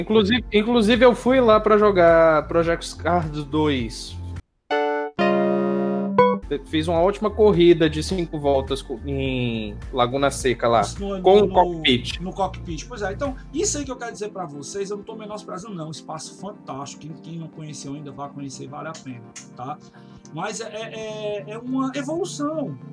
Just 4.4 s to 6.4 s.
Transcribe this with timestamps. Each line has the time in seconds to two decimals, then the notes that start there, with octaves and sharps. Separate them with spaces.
4.71 D4 A4 F#5
5.19 C#3 G3 F4 D#5
6.18 B4 C#6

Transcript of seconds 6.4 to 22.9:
Fiz uma ótima corrida de cinco voltas em Laguna Seca lá. No, com no, o cockpit. No cockpit. Pois é, então, isso aí que eu quero dizer para vocês, eu não tô menosprezando, não. Espaço fantástico. Quem, quem não conheceu ainda vai conhecer, vale a pena, tá? Mas é, é, é uma evolução.